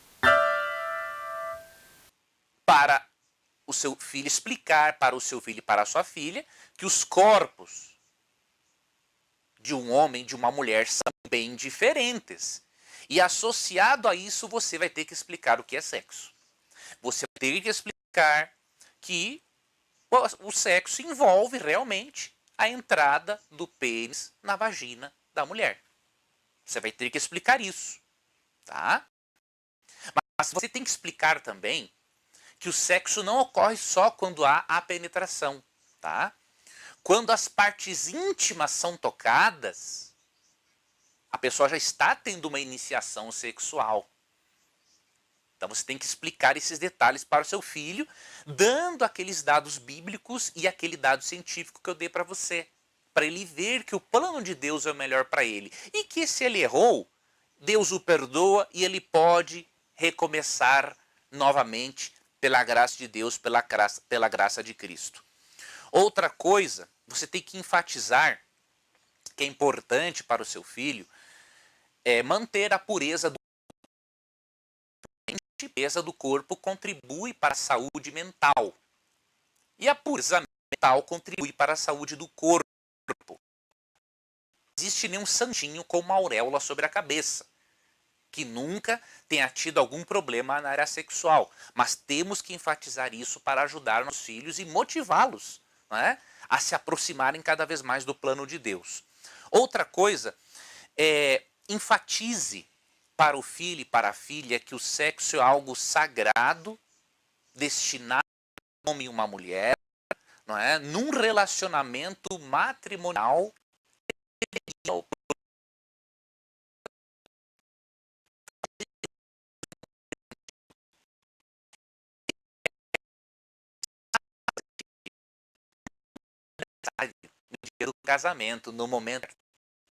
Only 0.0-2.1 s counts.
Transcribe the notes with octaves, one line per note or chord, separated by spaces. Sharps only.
D5 E5 E6 F6 G6 A6